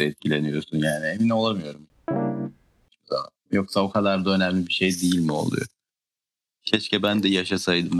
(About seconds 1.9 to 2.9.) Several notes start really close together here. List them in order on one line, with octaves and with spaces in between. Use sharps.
E4 C#3 G3 A#3 D4